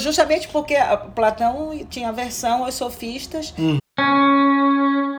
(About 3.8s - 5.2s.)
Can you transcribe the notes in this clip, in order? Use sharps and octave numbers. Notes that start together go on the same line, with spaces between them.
C#4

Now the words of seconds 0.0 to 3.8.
Justamente porque Platão tinha aversão aos sofistas, hum.